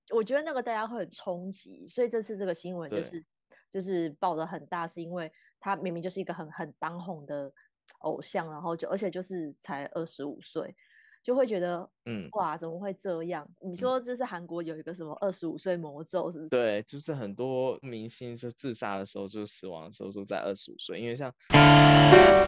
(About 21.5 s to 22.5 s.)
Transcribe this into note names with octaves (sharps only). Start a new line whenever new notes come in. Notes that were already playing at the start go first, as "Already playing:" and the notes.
A2 D3 E4 F5
G3 F#4 F#5